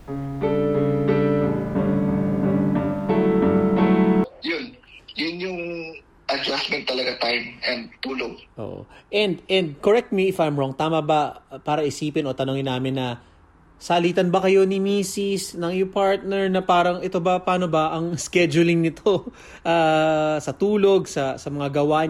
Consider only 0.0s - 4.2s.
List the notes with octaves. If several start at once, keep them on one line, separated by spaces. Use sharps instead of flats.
C#3
G3 D4 A4
C#3
G3 D4 A4
A1
G2 D3 G3 C#4
A1
G2 D3 G3 C#4
G2
F#3 A3 E4 A4
G2
F#3 A3 E4 A4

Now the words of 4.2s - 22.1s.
yun, yun yung adjustment talaga time and tulog. Oo. And, and correct me if I'm wrong, tama ba para isipin o tanongin namin na salitan ba kayo ni Mrs. ng iyong partner na parang ito ba, paano ba ang scheduling nito ah, sa tulog, sa, sa mga gawain?